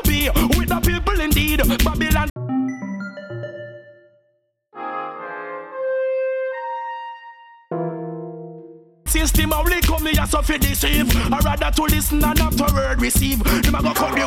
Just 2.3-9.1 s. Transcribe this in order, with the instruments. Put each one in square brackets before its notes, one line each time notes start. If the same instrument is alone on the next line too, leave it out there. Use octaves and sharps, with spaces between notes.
[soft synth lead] B2
C4
B6
G3
F6
D5
A#2
D5
[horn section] D#3 A#3 C4 F4 G#4
E3 F3 D4 G#4 C5
C5
A#5
[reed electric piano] E3 E4 F4 A#4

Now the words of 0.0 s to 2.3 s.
be Babylon